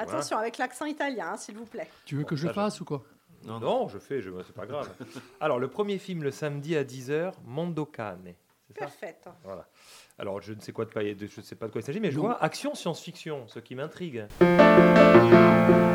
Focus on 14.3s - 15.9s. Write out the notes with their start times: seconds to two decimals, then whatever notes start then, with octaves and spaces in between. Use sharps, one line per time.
14.41 F3
14.59 A3 D4
14.77 F3
14.96 A3 D4
15.14 A#2
15.32 F3 A3
15.50 A#2
15.69 F3 A3